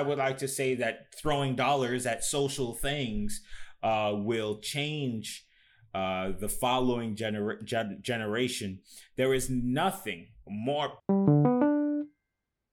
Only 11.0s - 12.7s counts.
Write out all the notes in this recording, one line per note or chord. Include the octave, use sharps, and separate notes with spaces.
G3
D3
B3
D4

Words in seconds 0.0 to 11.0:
would like to say that throwing dollars at social things uh, will change uh, the following gener- gen- generation there is nothing more